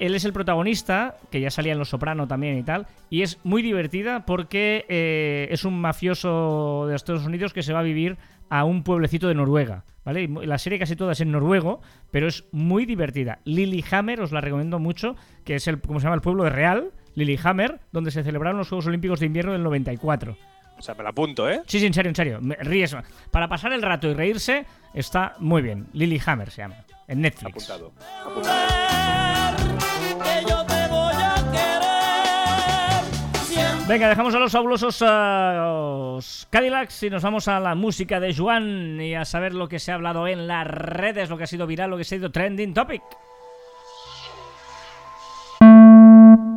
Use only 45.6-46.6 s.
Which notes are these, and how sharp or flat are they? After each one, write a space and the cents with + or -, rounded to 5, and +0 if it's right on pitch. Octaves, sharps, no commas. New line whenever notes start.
A3 +20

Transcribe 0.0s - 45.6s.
él es el protagonista, que ya salía en Los Soprano también y tal. Y es muy divertida porque eh, es un mafioso de Estados Unidos que se va a vivir a un pueblecito de Noruega. ¿Vale? Y la serie casi toda es en noruego, pero es muy divertida. Lilyhammer, os la recomiendo mucho, que es el, ¿cómo se llama? El pueblo de Real, Lilyhammer, donde se celebraron los Juegos Olímpicos de Invierno del 94. O sea, me la apunto, ¿eh? Sí, sí, en serio, en serio. Me- Ríes. Para pasar el rato y reírse, está muy bien. Lilyhammer se llama. En Netflix. Apuntado. Que yo te voy a querer. Siempre. Venga, dejamos a los fabulosos los Cadillacs y nos vamos a la música de Juan y a saber lo que se ha hablado en las redes, lo que ha sido viral, lo que ha sido trending topic.